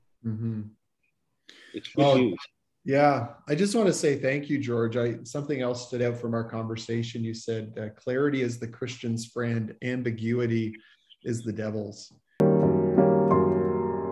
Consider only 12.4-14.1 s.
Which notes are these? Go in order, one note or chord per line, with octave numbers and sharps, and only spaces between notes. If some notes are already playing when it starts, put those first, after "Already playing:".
Already playing: F#2 D#3 G3 A#3 C#4
F#2
D#3 G3 A#3 C#4
F#2 C6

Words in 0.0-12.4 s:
Mm-hmm. It's well, news. Yeah, I just want to say thank you, George. I something else stood out from our conversation. You said uh, clarity is the Christian's friend, ambiguity is the devil's.